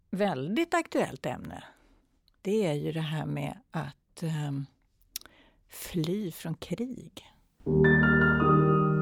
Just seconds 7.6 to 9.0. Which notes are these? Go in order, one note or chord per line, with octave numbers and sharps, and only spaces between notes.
D#2 D#3 G3
A6
F6
F6
D#3 G3 D#6